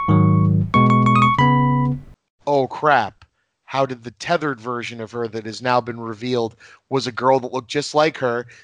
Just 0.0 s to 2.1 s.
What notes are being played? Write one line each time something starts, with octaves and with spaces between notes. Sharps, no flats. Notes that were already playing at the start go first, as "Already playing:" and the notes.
Already playing: C#6
G#2 D#3 F#3
B2 G#3 B3 C#6
C#6
C#6
D#6
C#6
C#3 B3 B5